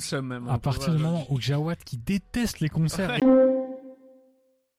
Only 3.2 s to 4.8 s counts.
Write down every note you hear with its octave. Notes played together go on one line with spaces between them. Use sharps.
C4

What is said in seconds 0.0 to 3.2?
seum même. À partir Ouais, du moment où Jawad, qui déteste les concerts, Ouais.